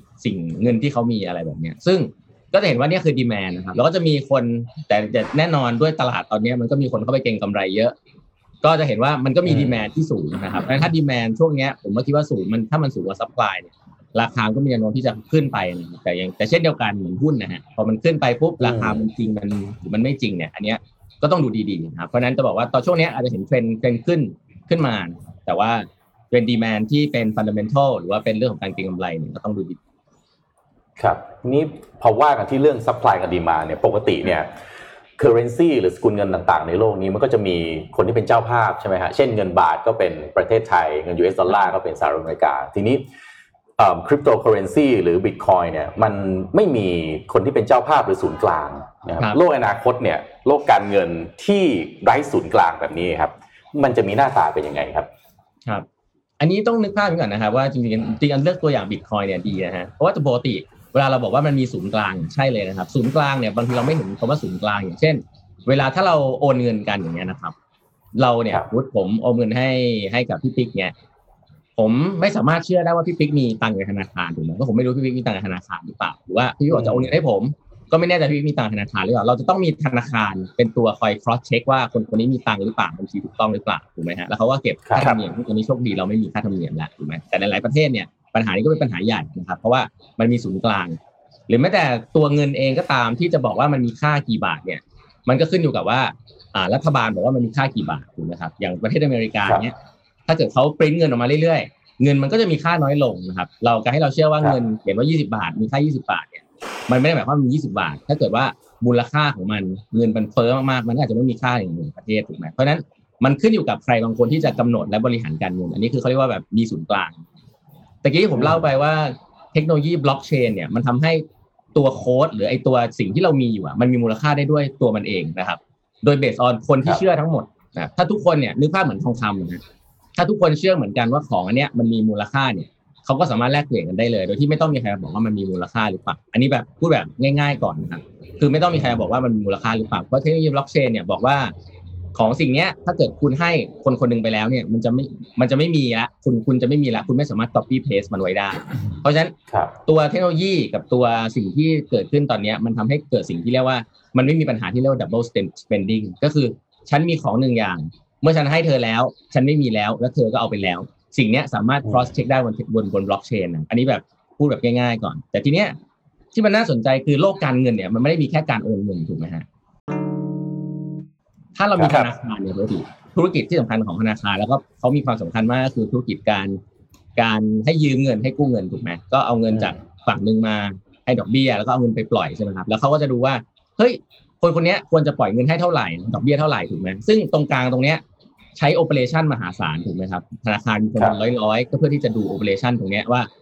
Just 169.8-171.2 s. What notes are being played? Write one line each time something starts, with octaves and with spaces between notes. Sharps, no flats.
D3 F#3 D#4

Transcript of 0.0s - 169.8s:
สิ่งเงินที่เขามีอะไรแบบเนี้ยซึ่ง ก็จะเห็นว่าเนี่ยคือ demand นะครับแล้วก็จะมีคน แต่แต่แน่นอนด้วยตลาดตอนเนี้ยมันก็มีคนเข้าไปเก็งกำไรเยอะ ก็จะเห็นว่ามันก็มีอืม demand ที่สูงนะครับแต่ถ้า demand ช่วงเนี้ยผมก็คิดว่าสูงมันถ้ามันสูงกว่า supply เนี่ย ราคาก็มีแนวโน้มที่จะขึ้นไปนะครับแต่ยังแต่เช่นเดียวกันเหมือนหุ้นนะฮะพอมันขึ้นไปปุ๊บราคามันจริงมันหรือมันไม่จริงเนี่ย อันเนี้ย ก็ต้องดูดีๆนะครับเพราะฉะนั้นจะบอกว่าตอนช่วงเนี้ยอาจจะเห็น trend trend ขึ้น ขึ้นมาแต่ว่า เป็น demand ที่เป็น fundamental หรือว่าเป็นเรื่องของการเก็งกำไรเนี่ยก็ต้องดูดี ครับนี่ พอว่ากันที่เรื่อง supply กับ demand เนี่ยปกติเนี่ย currency หรือสกุลเงินต่างๆ ในโลกนี้มันก็จะมี คนที่เป็นเจ้าภาพใช่ไหมฮะเช่นเงินบาทก็เป็นประเทศไทยเงิน US ดอลลาร์ก็เป็นสหรัฐอเมริกา ทีนี้ คริปโตเคอเรนซีหรือบิตคอยน์เนี่ยมันไม่มีคนที่เป็นเจ้าภาพหรือศูนย์กลางนะครับโลกอนาคตเนี่ยโลกการเงินที่ไร้ศูนย์กลางแบบนี้ครับมันจะมีหน้าตาเป็นยังไงครับครับอันนี้ต้องนึกภาพก่อนนะครับว่าจริงๆจริงๆเลือกตัวอย่างบิตคอยเนี่ยดีนะฮะเพราะว่าปกติเวลาเราบอกว่ามันมีศูนย์กลางใช่เลยนะครับ ศูนย์กลางเนี่ยบางทีเราไม่เห็นคำว่าศูนย์กลางอย่างเช่นเวลาถ้าเราโอนเงินกันอย่างเงี้ยนะครับเราเนี่ยครับสมมุติผมโอนเงินให้ให้กับพี่ปิ๊กเนี่ยผมไม่สามารถเชื่อได้ว่าพี่ปิ๊กมีตังค์ในธนาคารถูกไหมเพราะผมไม่รู้พี่ปิ๊กมีตังค์ในธนาคารหรือเปล่าหรือว่าพี่ปิ๊กบอกจะโอนเงินให้ผม ก็ไม่แน่ใจพี่ปิ๊กมีตังค์ในธนาคารหรือเปล่าเราจะต้องมีธนาคารเป็นตัวคอย cross check ว่าคนคนนี้มีตังค์หรือเปล่าบัญชีถูกต้องหรือเปล่าถูกไหมฮะแล้วเขาก็เก็บครับค่าธรรมเนียมตอนนี้โชคดีเราไม่มีค่าธรรมเนียมแล้วถูกไหมแต่ในหลายประเทศเนี่ยปัญหานี้ก็เป็นปัญหาใหญ่นะครับ เพราะว่า มันมีศูนย์กลางหรือแม้แต่ตัวเงินเองก็ตามที่จะบอกว่ามันมีค่ากี่บาทเนี่ยมันก็ขึ้นอยู่กับว่าอ่ารัฐบาลบอกว่ามันมีค่ากี่บาทถูกไหมครับอย่างประเทศอเมริกาเนี่ย ถ้าเกิดเขาปริ้นเงินออกมาเรื่อยๆ เงินมันก็จะมีค่าน้อยลงนะครับเราการให้เราเชื่อว่าครับเงินเขียนว่า 20 บาท มีค่า 20 บาทเนี่ย มันไม่ได้หมายความว่ามี20 บาท ถ้าเกิดว่า มูลค่าของมันเงินมันเฟ้อมากๆ มันอาจจะไม่มีค่าอย่างหนึ่งประเทศถูกไหมเพราะนั้นมันขึ้นอยู่กับใครบางคนที่จะกำหนดและบริหารการเงิน อันนี้คือเขาเรียกว่าแบบมีศูนย์กลางตะกี้ผมเล่าไปว่าเทคโนโลยีบล็อกเชนเนี่ยมันทำให้ตัวโค้ดหรือไอตัวสิ่งที่เรามีอยู่อะมันมีมูลค่าได้ด้วยตัวมันเองนะครับโดยเบสออนคนที่เชื่อทั้งหมดนะถ้าทุกคนเนี่ยนึกภาพเหมือนทองคำนะถ้าทุกคนเชื่อเหมือนกันว่าของอันเนี้ยมันมีมูลค่าเนี่ยเขาก็สามารถแลกเปลี่ยนกันได้เลย โดยที่ไม่ต้องมีใครบอกว่ามันมีมูลค่าหรือเปล่าอันนี้แบบพูดแบบง่าย ๆ ก่อนนะครับคือไม่ต้องมีใครบอกว่ามันมีมูลค่าหรือเปล่าเพราะเทคโนโลยีบล็อกเชนเนี่ยบอกว่าของสิ่งเนี้ยถ้าเกิดคุณให้คนคนหนึงไปแล้วเนี่ยมันจะไม่ มันจะไม่มีละคุณคุณจะไม่มีละคุณไม่สามารถ copy paste มันไว้ได้ เพราะฉะนั้นครับตัวเทคโนโลยีกับตัวสิ่งที่เกิดขึ้นตอนเนี้ยมันทำให้เกิดสิ่งที่เรียกว่า มันไม่มีปัญหาที่เรียกว่า double spending ก็คือ ฉันมีของหนึ่งอย่างเมื่อฉันให้เธอแล้วฉันไม่มีแล้วแล้วเธอก็เอาไปแล้ว สิ่งเนี้ยสามารถ cross check ได้บนบนบนบล็อกเชนนะอันนี้แบบ พูดแบบง่ายๆก่อน แต่ทีเนี้ยที่มันน่าสนใจคือโลกการเงินเนี่ยมันไม่ได้มีแค่การโอนเงินถูกไหมฮะ